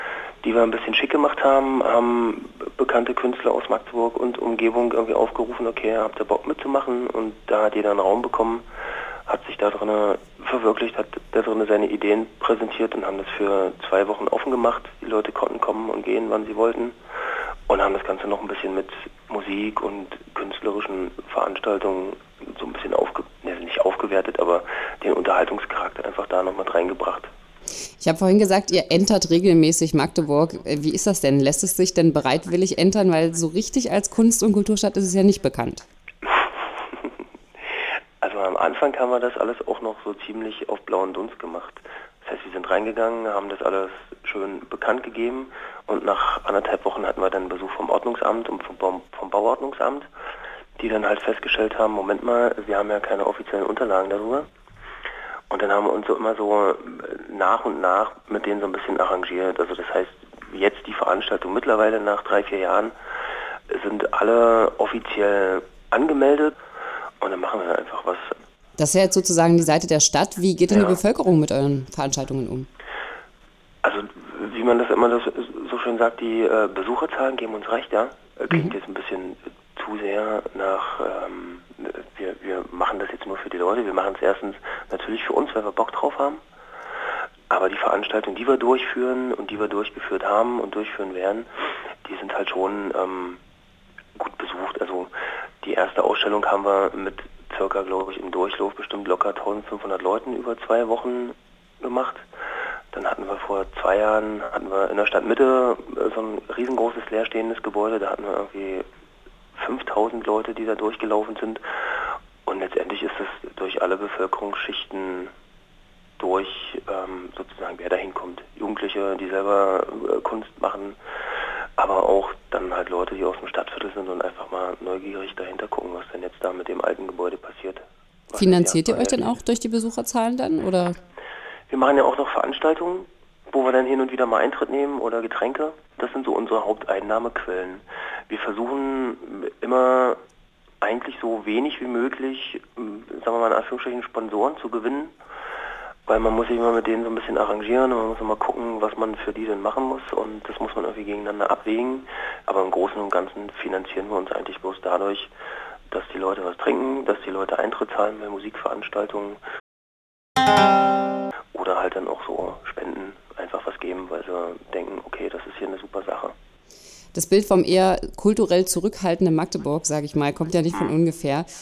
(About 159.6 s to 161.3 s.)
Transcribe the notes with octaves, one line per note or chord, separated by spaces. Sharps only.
C4
G#3
G3